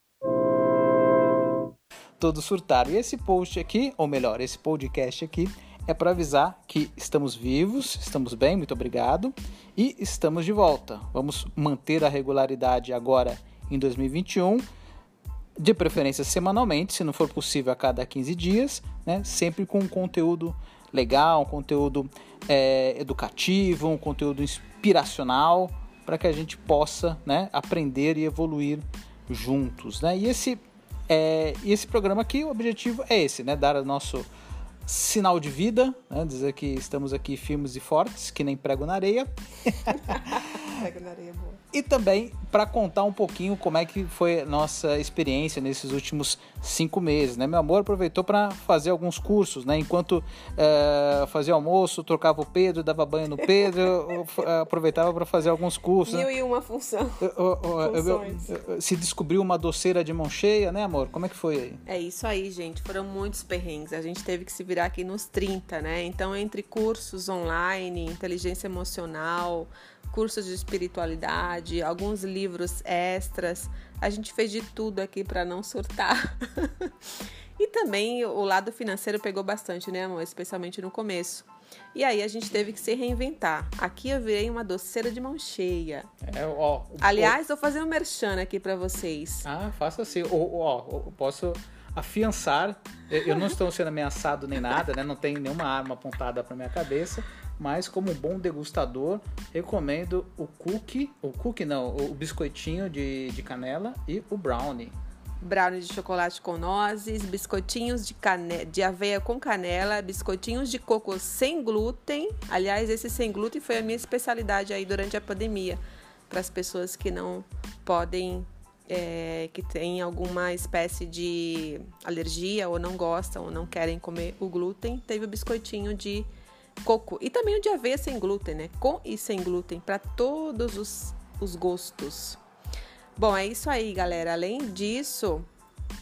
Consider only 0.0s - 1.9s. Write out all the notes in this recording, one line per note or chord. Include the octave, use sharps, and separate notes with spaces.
A#1 C3 E4 C5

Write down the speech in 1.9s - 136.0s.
todos surtaram. E esse post aqui, ou melhor, esse podcast aqui, é para avisar que estamos vivos, estamos bem, muito obrigado, e estamos de volta. Vamos manter a regularidade agora em 2021 de preferência semanalmente, se não for possível a cada 15 dias, né? sempre com um conteúdo legal, um conteúdo é, educativo, um conteúdo inspiracional, para que a gente possa né, aprender e evoluir juntos. Né? E, esse, é, esse programa aqui, o objetivo é esse, né? dar o nosso sinal de vida, né? dizer que estamos aqui firmes e fortes, que nem prego na areia, Pega na areia boa. E também para contar um pouquinho como é que foi a nossa experiência nesses últimos cinco meses, né? Meu amor aproveitou para fazer alguns cursos, né? Enquanto eh, fazia almoço, trocava o Pedro, dava banho no Pedro, eu, aproveitava para fazer alguns cursos. né? Mil e uma função. Eu- eu- eu- se descobriu uma doceira de mão cheia, né, amor? Como é que foi aí? É isso aí, gente. Foram muitos perrengues. A gente teve que se virar aqui nos 30, né? Então, entre cursos online, inteligência emocional, cursos de espiritualidade, alguns livros extras, a gente fez de tudo aqui para não surtar. e também o lado financeiro pegou bastante, né, amor? Especialmente no começo. E aí a gente teve que se reinventar. Aqui eu virei uma doceira de mão cheia. É, ó, Aliás, vou fazer um merchan aqui para vocês. Ah, faça assim. Ó, ó, posso afiançar. Eu não estou sendo ameaçado nem nada, né? Não tem nenhuma arma apontada para minha cabeça, mas como bom degustador, recomendo o cookie, o cookie não, o biscoitinho de, de canela e o brownie brownie de chocolate com nozes, biscoitinhos de, cane... de aveia com canela, biscoitinhos de coco sem glúten. Aliás, esse sem glúten foi a minha especialidade aí durante a pandemia, para as pessoas que não podem, é, que têm alguma espécie de alergia ou não gostam ou não querem comer o glúten, teve o biscoitinho de coco e também o de aveia sem glúten, né? Com e sem glúten, para todos os, os gostos. Bom, é isso aí, galera. Além disso,